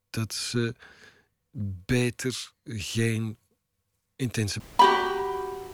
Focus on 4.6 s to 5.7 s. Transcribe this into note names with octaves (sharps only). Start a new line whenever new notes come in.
F#4 G4 B5